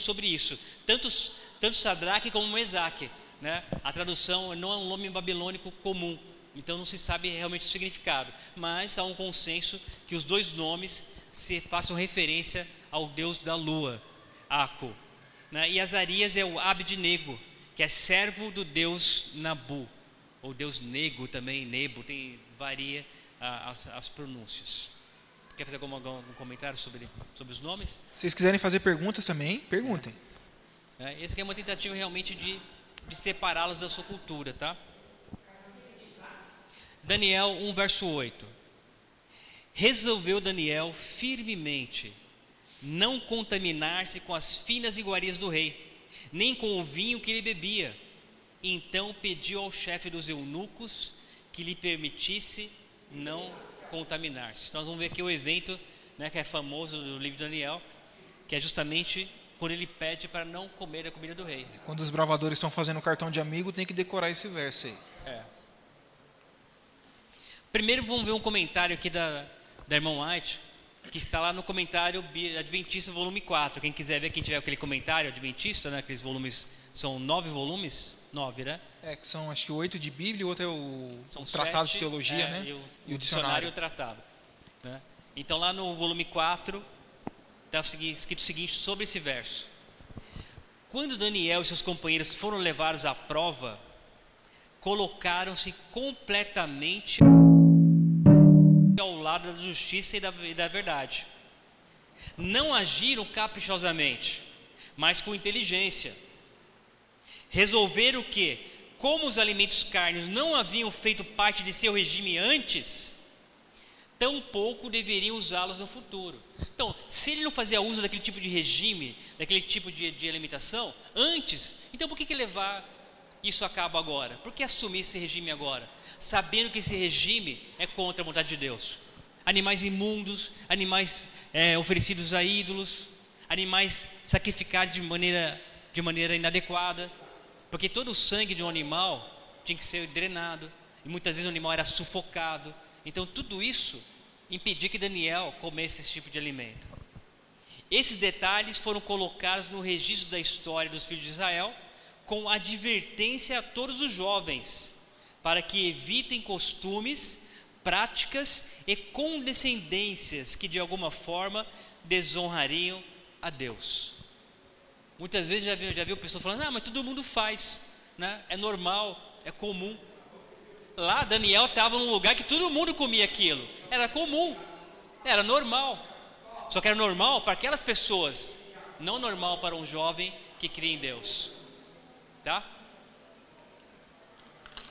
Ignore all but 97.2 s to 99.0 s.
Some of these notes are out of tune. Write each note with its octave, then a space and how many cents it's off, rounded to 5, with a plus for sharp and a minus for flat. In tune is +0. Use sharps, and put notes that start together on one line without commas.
E3 +0 A#3 -35 C#4 +0
D#3 +0 G3 -30 D4 +0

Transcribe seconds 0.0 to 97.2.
sobre isso. Tanto, tanto Sadraque como Mesaque. Né? A tradução não é um nome babilônico comum, então não se sabe realmente o significado, mas há um consenso que os dois nomes se façam referência ao deus da lua, Aco. Né? E Azarias é o Abednego, que é servo do deus Nabu, ou deus Nego também, Nebo, tem, varia as, as pronúncias. Quer fazer algum, algum, comentário sobre, sobre os nomes? Se vocês quiserem fazer perguntas também, perguntem. É. É, essa aqui é uma tentativa realmente de, de separá-los da sua cultura, tá? Daniel 1, verso 8. Resolveu Daniel firmemente não contaminar-se com as finas iguarias do rei, nem com o vinho que ele bebia. Então pediu ao chefe dos eunucos que lhe permitisse não contaminar-se. Então, nós vamos ver aqui o evento né, que é famoso do livro de Daniel, que é justamente quando ele pede para não comer a comida do rei. Quando os bravadores estão fazendo cartão de amigo, tem que decorar esse verso aí. É. Primeiro vamos ver um comentário aqui da, da irmã White, que está lá no comentário Adventista, volume 4. Quem quiser ver, quem tiver aquele comentário Adventista, né, aqueles volumes, são nove volumes? Nove, né? É, que são acho que oito de Bíblia e outro é o São Tratado sete, de Teologia, é, né? E o, o dicionário e o tratado. né? Então, lá no volume 4, está escrito o seguinte sobre esse verso: Quando Daniel e seus companheiros foram levados à prova, colocaram-se completamente